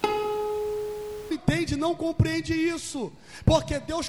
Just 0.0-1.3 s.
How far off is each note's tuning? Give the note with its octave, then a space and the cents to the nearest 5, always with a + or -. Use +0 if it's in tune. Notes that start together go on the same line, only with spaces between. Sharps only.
G#4 +25